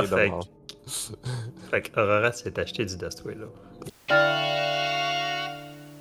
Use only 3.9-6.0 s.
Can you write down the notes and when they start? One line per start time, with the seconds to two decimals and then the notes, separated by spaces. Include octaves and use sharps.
4.10 D3 E4 F#4 D5 F5 G5 F6 A6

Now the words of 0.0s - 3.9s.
fait d'abord. Fait que Aurora s'est acheté du Dust Willow.